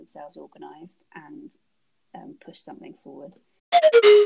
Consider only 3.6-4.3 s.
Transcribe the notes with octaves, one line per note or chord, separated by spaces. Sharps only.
F5
D#5
A#4
G#4